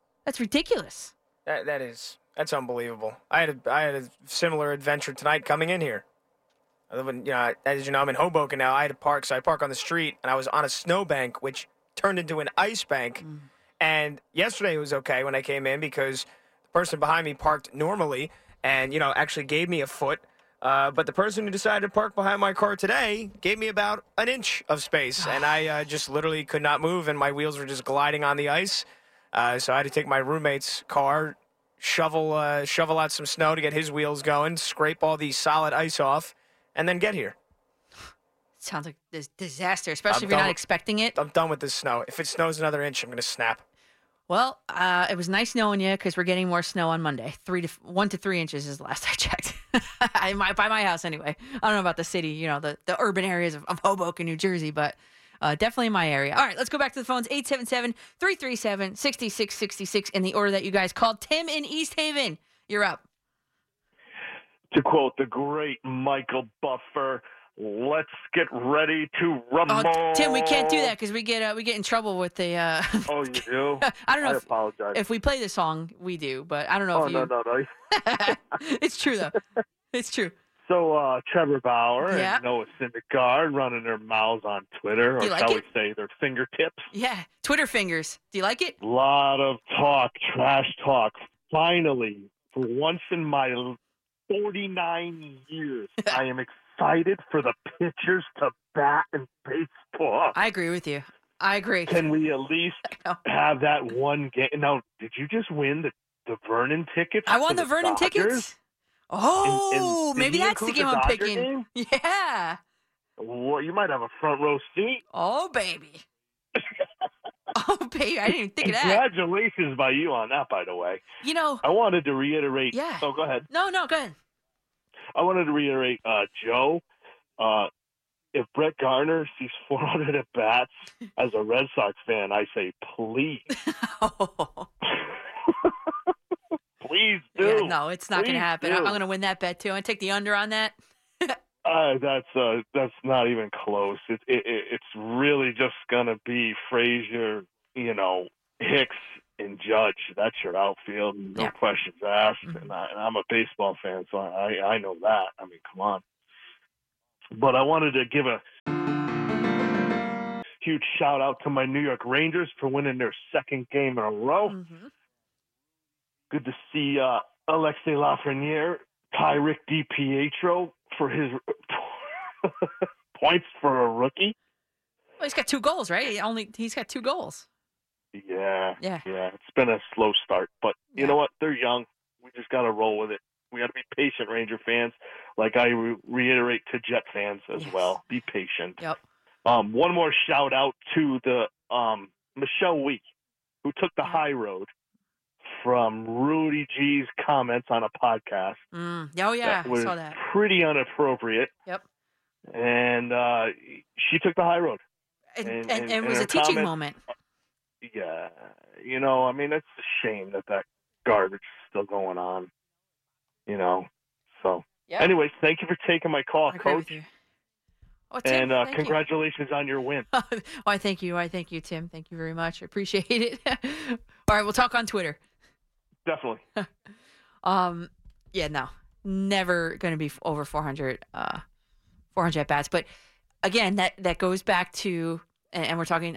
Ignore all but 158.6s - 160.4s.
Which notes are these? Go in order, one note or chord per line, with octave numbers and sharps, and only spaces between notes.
D3 F3
D3 F3
A#2 D3
F3 A3
G3 A#3
A3 C4
G3 A#3
G3 A#3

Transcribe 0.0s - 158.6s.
That's ridiculous. That that is that's unbelievable. I had a I had a similar adventure tonight coming in here. I live in you know as you know I'm in Hoboken now. I had to park, so I park on the street, and I was on a snowbank, which turned into an ice bank. And yesterday it was okay when I came in because the person behind me parked normally, and you know actually gave me a foot. Uh, but the person who decided to park behind my car today gave me about an inch of space, and I uh, just literally could not move, and my wheels were just gliding on the ice. Uh, so I had to take my roommate's car, shovel uh, shovel out some snow to get his wheels going, scrape all the solid ice off, and then get here. Sounds like this disaster, especially I'm if you're not with- expecting it. I'm done with this snow. If it snows another inch, I'm going to snap. Well, uh, it was nice knowing you because we're getting more snow on Monday. Three to one to three inches is the last I checked. I, my, by my house, anyway. I don't know about the city, you know, the, the urban areas of, of Hoboken, New Jersey, but uh, definitely in my area. All right, let's go back to the phones 877 337 6666 in the order that you guys called. Tim in East Haven, you're up. To quote the great Michael Buffer, let's get ready to rumble. Oh, Tim, we can't do that because we get uh, we get in trouble with the. Uh, Oh, you do? I don't know I if- apologize. if we play the song, we do, but I don't know oh, if you. no, no, no. it's true though. It's true. So, uh, Trevor Bauer Yeah. and Noah Syndergaard running their mouths on Twitter, or like shall it? we say their fingertips. Yeah, Twitter fingers. Do you like it? A lot of talk, trash talk. Finally, for once in my 49 years, I am excited for the pitchers to bat in baseball. I agree with you. I agree. Can we at least have that one game? Now, did you just win the, the Vernon tickets? I won for the Vernon Dodgers? tickets. Oh, did maybe that's the game the I'm picking. game? Yeah. Well, you might have a front row seat. Oh, baby. oh, baby. I didn't even think of that. Congratulations by you on that, by the way. You know, I wanted to reiterate. Yeah. Oh, go ahead. no, no, go ahead. I wanted to reiterate, uh, Joe. Uh, if Brett Gardner sees 400 at bats as a Red Sox fan, I say please, please do. Yeah, no, it's not going to happen. do. I'm going to win that bet too. I'm going to take the under on that. Uh, that's uh, that's not even close. It, it, it it's really just gonna be Frazier, you know, Hicks and Judge. That's your outfield, no questions asked. And, I, and I'm a baseball fan, so I I know that. I mean, come on. But I wanted to give a